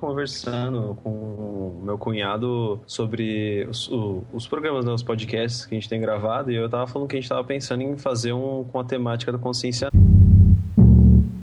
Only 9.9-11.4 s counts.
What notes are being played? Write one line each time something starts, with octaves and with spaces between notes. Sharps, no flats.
F#1 E2 G2
D2 A#2 F#3 A3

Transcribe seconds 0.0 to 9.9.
conversando com o meu cunhado sobre os, o, os programas, né, os podcasts que a gente tem gravado, e eu tava falando que a gente tava pensando em fazer um com a temática da consciência